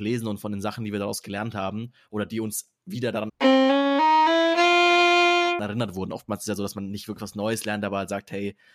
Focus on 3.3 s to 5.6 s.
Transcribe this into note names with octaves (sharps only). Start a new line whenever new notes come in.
C4
C#4
D#4
E4
F4